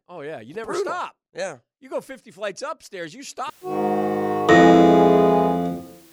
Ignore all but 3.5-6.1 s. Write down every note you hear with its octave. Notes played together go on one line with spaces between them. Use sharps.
G#2 D#3 F#4
F2 E3 G#3 E4 G#4 A#6